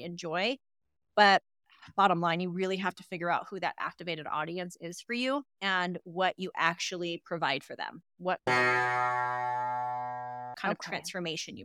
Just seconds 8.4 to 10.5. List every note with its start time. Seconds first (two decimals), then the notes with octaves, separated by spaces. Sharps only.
8.47 B2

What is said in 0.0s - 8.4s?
enjoy. But bottom line, you really have to figure out who that activated audience is for you and what you actually provide for them, what